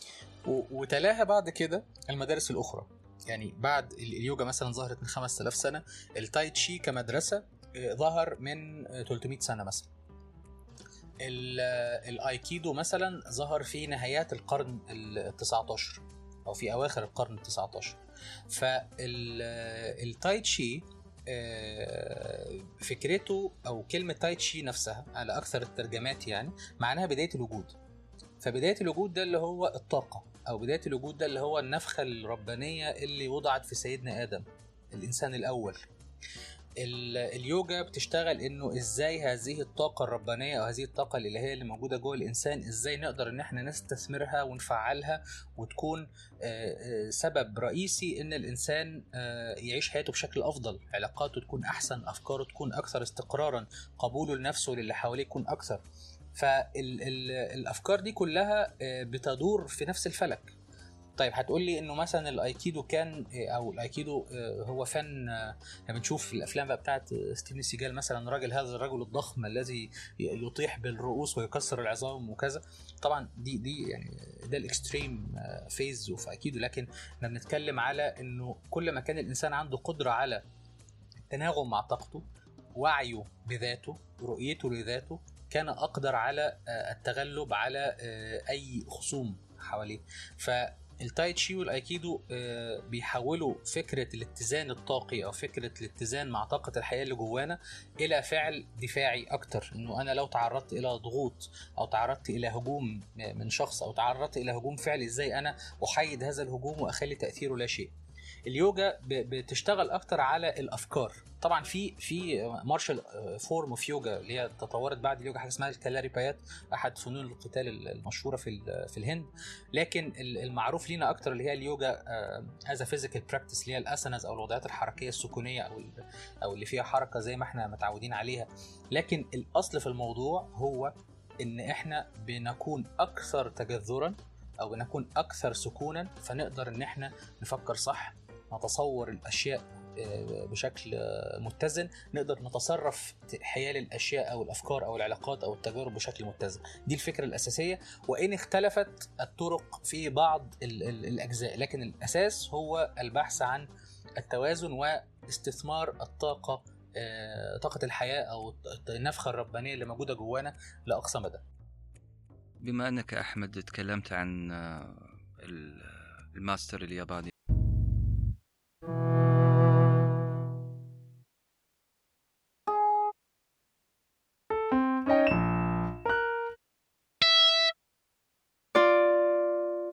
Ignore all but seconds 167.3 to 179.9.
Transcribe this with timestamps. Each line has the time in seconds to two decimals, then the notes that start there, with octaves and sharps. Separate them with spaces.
167.49 A1 D#2 G#2 B2
168.86 B2 E3
172.67 G#4
174.50 A4
174.72 C4
175.06 C#4 D#4 C#5 D#5 G5
175.27 A#1 E7
176.05 A#4 F#6
177.22 E5
178.75 F4 D5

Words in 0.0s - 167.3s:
وتلاها بعد كده المدارس الأخرى. يعني بعد ال- اليوجا مثلا ظهرت من 5000 سنة التاي تشي كمدرسة آه، ظهر من آه، 300 سنة مثلا. ال- الايكيدو مثلا ظهر في نهايات القرن ال 19 أو في أواخر القرن ال19 فالتاي تشي آه، فكرته أو كلمة تاي تشي نفسها على أكثر الترجمات يعني معناها بداية الوجود. فبداية الوجود ده اللي هو الطاقة أو بداية الوجود ده اللي هو النفخة الربانية اللي وضعت في سيدنا آدم الإنسان الأول. ال- اليوجا بتشتغل إنه إزاي هذه الطاقة الربانية أو هذه الطاقة الالهيه اللي موجودة جوه الإنسان إزاي نقدر إن إحنا نستثمرها ونفعلها وتكون آه، آه، سبب رئيسي إن الإنسان آه، يعيش حياته بشكل أفضل. علاقاته تكون أحسن أفكاره تكون أكثر استقرارا قبوله لنفسه وللي حواليه يكون أكثر. فالافكار دي كلها بتدور في نفس الفلك. طيب هتقول لي إنه مثلا الأيكيدو كان أو الأيكيدو آه، هو فن آه، لما بنشوف في الأفلام بقى بتاعت ستيفن سيجال مثلا راجل هذا الرجل الضخم الذي يطيح بالرؤوس ويكسر العظام وكذا. طبعا دي دي يعني ده ال extreme phase of Aikido. لكن إحنا بنتكلم على إنه كل ما كان الإنسان عنده قدرة على التناغم مع طاقته وعيه بذاته رؤيته لذاته كان أقدر على آه، التغلب على آه، أي خصوم حواليه. فالتاي تشي والأيكيدو آه، بيحولوا فكرة الاتزان الطاقي أو فكرة الاتزان مع طاقة الحياة اللي جوانا إلى فعل دفاعي أكتر. إنه أنا لو تعرضت إلى ضغوط أو تعرضت إلى هجوم من شخص أو تعرضت إلى هجوم فعلي إزاي أنا أحيد هذا الهجوم وأخلي تأثيره لا شيء؟ اليوجا بتشتغل أكتر على الأفكار. طبعا في في martial form of yoga اللي هي تطورت بعد اليوجا حاجة اسمها الكالاريبايات أحد فنون القتال المشهورة في في الهند. لكن ال- المعروف لينا أكتر اللي هي اليوجا as physical practice اللي هي ال asanas أو الوضعيات الحركية السكونية أو أو اللي فيها حركة زي ما إحنا متعودين عليها. لكن الأصل في الموضوع هو إن إحنا بنكون أكثر تجذرا أو بنكون أكثر سكونا فنقدر إن إحنا نفكر صح نتصور الأشياء آه، بشكل متزن. نقدر نتصرف حيال الأشياء أو الأفكار أو العلاقات أو التجارب بشكل متزن. دي الفكرة الأساسية. وإن اختلفت الطرق في بعض ال- ال- الأجزاء. لكن الأساس هو البحث عن التوازن واستثمار الطاقة آه، طاقة الحياة أو النفخة الربانية اللي موجودة جوانا لأقصى مدى. بما أنك أحمد تكلمت عن آه، الماستر الياباني